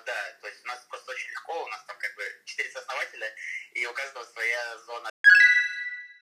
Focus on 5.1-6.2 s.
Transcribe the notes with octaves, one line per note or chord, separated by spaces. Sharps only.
G#6
F#6
E7
B6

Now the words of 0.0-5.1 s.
да, то есть у нас просто очень легко, у нас там как бы четыре сооснователя, и у каждого своя зона